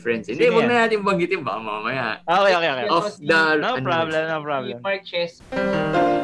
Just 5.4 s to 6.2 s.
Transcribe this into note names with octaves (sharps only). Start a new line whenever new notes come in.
G3 C4
D#3
A#3 D4 F4 C5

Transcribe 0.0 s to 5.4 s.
friends. Hindi, huwag na natin banggitin. Baka mamaya. Okay, okay, okay. Off the... No ano, problem, no Si problem. Mark Chess,